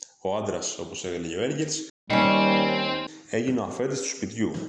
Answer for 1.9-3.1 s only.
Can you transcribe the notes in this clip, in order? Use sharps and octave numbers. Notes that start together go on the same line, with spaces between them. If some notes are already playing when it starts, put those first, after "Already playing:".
D#2 G3 C4 C#4 D#4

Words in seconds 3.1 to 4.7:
έγινε ο αφέντης του σπιτιού